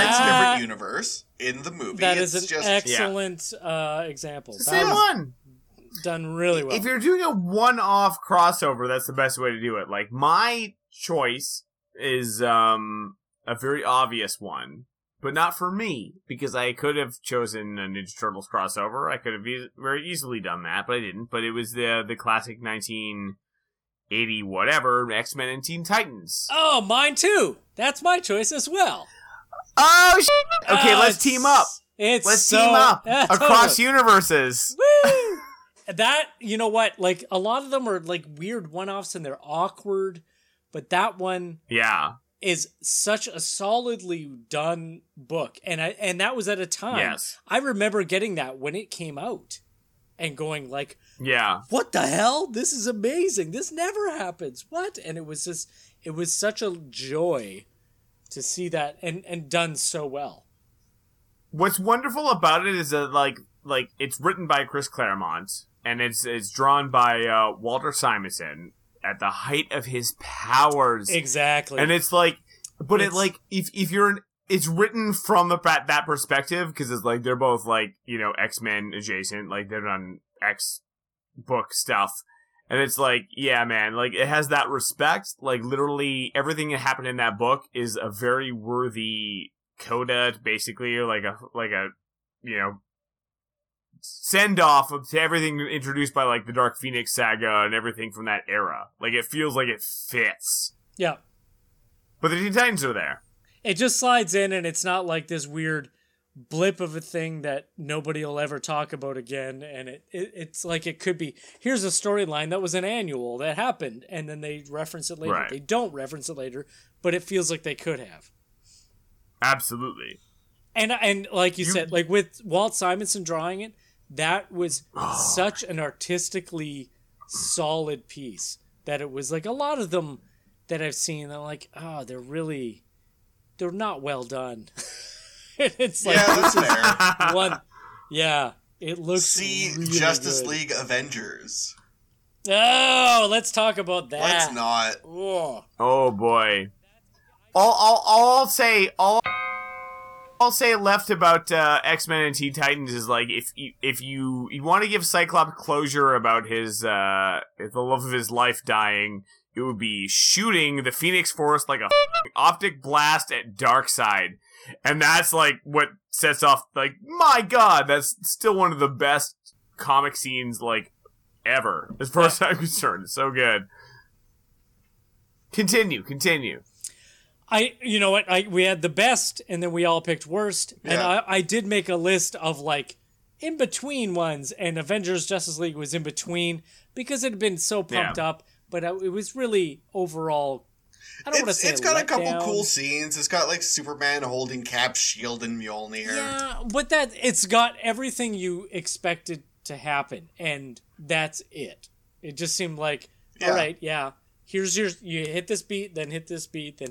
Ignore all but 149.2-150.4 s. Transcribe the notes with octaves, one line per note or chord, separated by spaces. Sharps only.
C5 F#5 D#6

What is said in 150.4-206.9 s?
I'll say left about uh, X Men and Teen Titans is like if you, if you you want to give Cyclops closure about his uh the love of his life dying, it would be shooting the Phoenix Force like a optic blast at Darkseid, and that's like what sets off like my God, that's still one of the best comic scenes like ever as far as I'm concerned. It's so good. Continue, continue. I, you know what? I we had the best, and then we all picked worst. And I, I did make a list of like in between ones, and Avengers Justice League was in between because it had been so pumped Yeah. up. But it was really overall. I don't want to say it's got a couple letdown. cool scenes. It's got like Superman holding Cap's shield and Mjolnir. Yeah, but that it's got everything you expected to happen, and that's it. It just seemed like, Yeah. all right, yeah. Here's your you hit this beat, then hit this beat, then